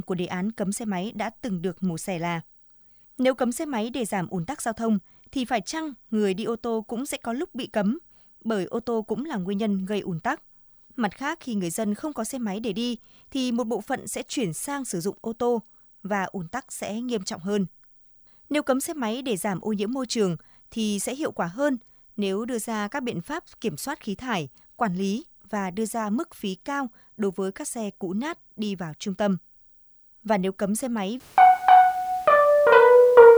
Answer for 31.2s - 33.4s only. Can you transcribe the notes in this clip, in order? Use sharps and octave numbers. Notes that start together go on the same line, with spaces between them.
F#5
F#5
D5
A#4
B4
A#4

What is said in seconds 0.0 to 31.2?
của đề án cấm xe máy đã từng được mổ xẻ là Nếu cấm xe máy để giảm ùn tắc giao thông thì phải chăng người đi ô tô cũng sẽ có lúc bị cấm, bởi ô tô cũng là nguyên nhân gây ùn tắc. Mặt khác, khi người dân không có xe máy để đi thì một bộ phận sẽ chuyển sang sử dụng ô tô và ùn tắc sẽ nghiêm trọng hơn. Nếu cấm xe máy để giảm ô nhiễm môi trường thì sẽ hiệu quả hơn nếu đưa ra các biện pháp kiểm soát khí thải, quản lý và đưa ra mức phí cao đối với các xe cũ nát đi vào trung tâm. Và nếu cấm xe máy